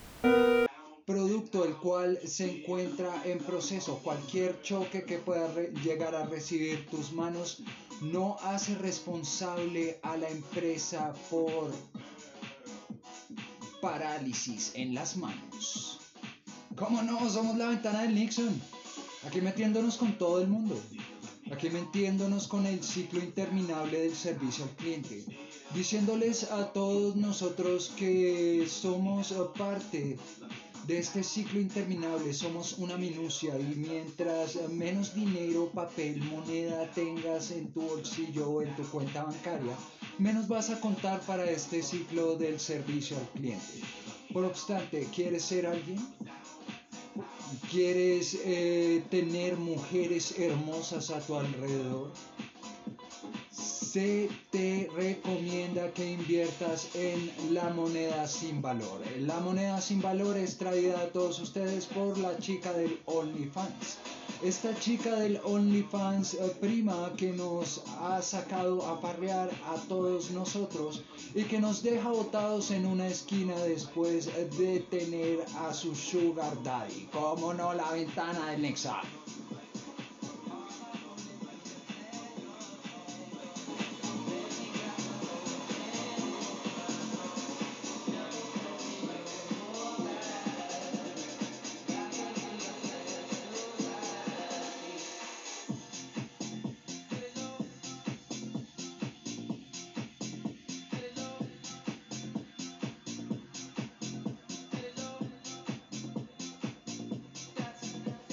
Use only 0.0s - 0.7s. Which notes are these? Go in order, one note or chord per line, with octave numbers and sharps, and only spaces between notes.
B3 A#4